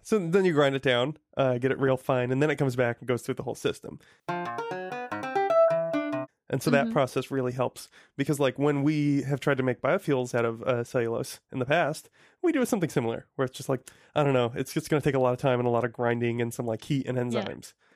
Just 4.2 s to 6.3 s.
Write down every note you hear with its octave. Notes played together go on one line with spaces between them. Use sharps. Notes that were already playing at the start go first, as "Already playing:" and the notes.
F3
A#2
A#4
F#3
B3
G#2
C4
G4
E5
E3
D4
C3